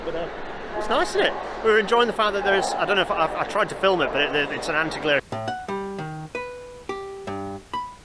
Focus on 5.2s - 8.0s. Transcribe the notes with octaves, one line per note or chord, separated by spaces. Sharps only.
A2
F#5
G3
D#3
B4
G4
G2
B5